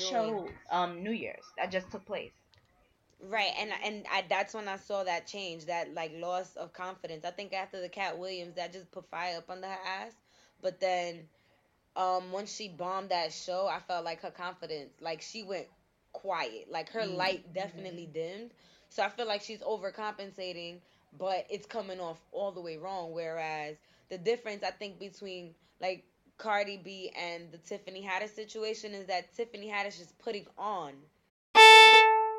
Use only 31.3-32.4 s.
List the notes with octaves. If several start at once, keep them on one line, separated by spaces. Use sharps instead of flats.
A4